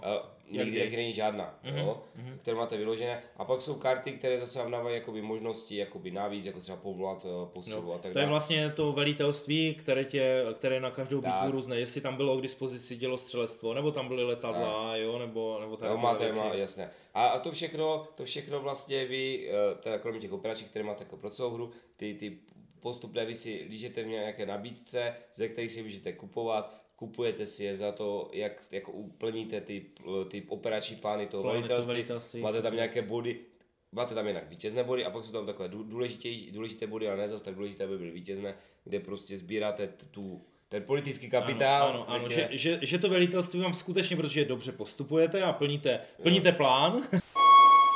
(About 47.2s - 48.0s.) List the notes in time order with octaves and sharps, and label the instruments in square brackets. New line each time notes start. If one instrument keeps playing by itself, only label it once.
[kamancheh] C#6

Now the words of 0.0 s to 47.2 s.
uh, někdy taky není žádná, mm-hmm. jo, mm-hmm. které máte vyložené. A pak jsou karty, které zase vám dávají jakoby možnosti jakoby navíc, jako třeba povolat uh, posilu no. a tak dále. To je vlastně to velitelství, které, tě, které na každou bitvu různé, jestli tam bylo k dispozici dělostřelectvo, nebo tam byly letadla, tak. jo, nebo, nebo tak. No, máte, má, jasné. A, a to všechno, to všechno vlastně vy, eh, teda kromě těch operací, které máte jako pro celou hru, ty, ty postupné vy si lížete v nějaké nabídce, ze kterých si můžete kupovat, kupujete si je za to, jak jako uplníte ty, ty operační plány toho plány velitelství, velitelství, máte tam nějaké body, máte tam jinak vítězné body a pak jsou tam takové důležité, důležité body, ale ne zase tak důležité, aby byly vítězné, kde prostě sbíráte tu ten politický kapitál. Ano, ano, ano že, že, že, to velitelství vám skutečně, protože dobře postupujete a plníte, plníte plán,